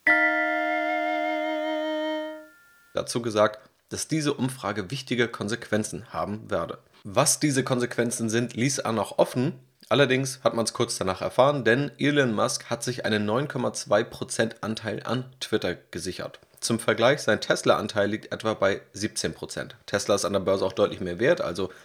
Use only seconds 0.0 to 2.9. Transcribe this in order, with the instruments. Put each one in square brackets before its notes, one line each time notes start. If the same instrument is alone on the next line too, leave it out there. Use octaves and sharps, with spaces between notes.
[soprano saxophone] D#4 [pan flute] F5 [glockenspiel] F6 A6 [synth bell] B6